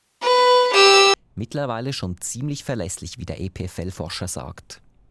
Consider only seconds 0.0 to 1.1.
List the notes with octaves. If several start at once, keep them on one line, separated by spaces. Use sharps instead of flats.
B4
G4 E6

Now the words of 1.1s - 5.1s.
mittlerweile schon ziemlich verlässlich, wie der EPFL-Forscher sagt.